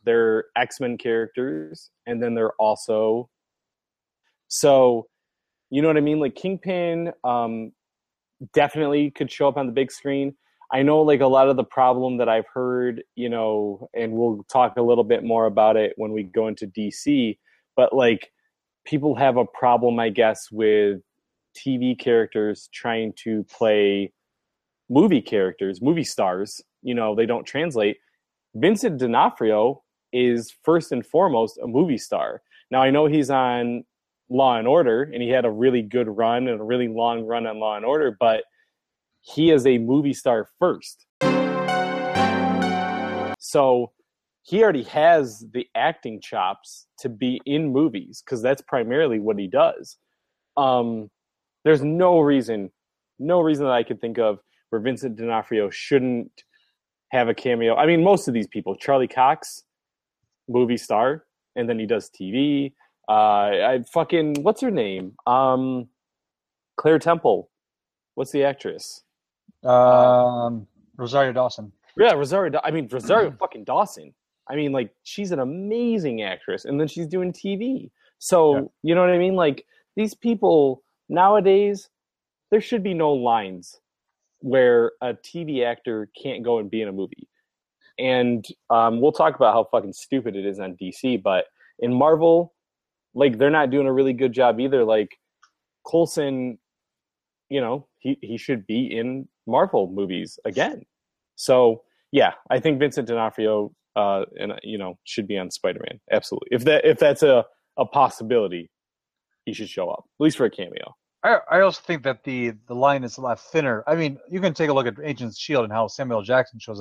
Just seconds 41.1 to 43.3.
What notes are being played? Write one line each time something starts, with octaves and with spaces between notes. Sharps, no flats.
D3 F#3 C4 C5
F#5
G2 F#3 A3 C4 G5
F#5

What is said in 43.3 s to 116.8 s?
So he already has the acting chops to be in movies because that's primarily what he does. Um, there's no reason, no reason that I could think of where Vincent D'Onofrio shouldn't have a cameo. I mean, most of these people, Charlie Cox, movie star, and then he does TV. Uh, I fucking what's her name? Um, Claire Temple. What's the actress? Um, Rosario Dawson. Yeah, Rosario. I mean, Rosario fucking Dawson. I mean, like she's an amazing actress, and then she's doing TV. So Yeah. you know what I mean? Like these people nowadays, there should be no lines where a TV actor can't go and be in a movie. And um, we'll talk about how fucking stupid it is on DC, but in Marvel, like they're not doing a really good job either. Like Coulson, you know, he he should be in Marvel movies again. So yeah, I think Vincent D'Onofrio, uh, and you know, should be on Spider Man. Absolutely, if that if that's a a possibility, he should show up at least for a cameo. I, I also think that the the line is a lot thinner. I mean, you can take a look at Agents Shield and how Samuel Jackson shows